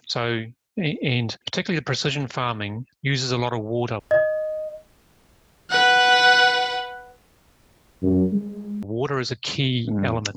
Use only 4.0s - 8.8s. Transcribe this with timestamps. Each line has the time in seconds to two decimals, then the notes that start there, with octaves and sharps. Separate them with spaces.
4.11 D#5
5.70 B4 F#5
8.03 F#2
8.32 G#3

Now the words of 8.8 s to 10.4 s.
Water is a key mm. element.